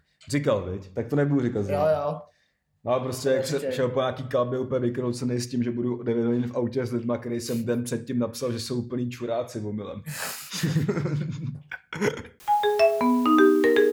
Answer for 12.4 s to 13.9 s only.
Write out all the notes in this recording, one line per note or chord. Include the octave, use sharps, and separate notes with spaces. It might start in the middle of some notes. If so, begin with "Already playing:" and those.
G#5
G#4
E5
B3
D#4
G4
A#4
G#4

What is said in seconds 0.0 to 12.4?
Říkal, viď? Tak to nebudu říkat. Jo, jo. No a prostě jak jsem šel po nějaký kalbě úplně vykroucený s tím, že budu 9 hodin v autě s lidma, který jsem den předtím napsal, že jsou úplný čuráci omylem.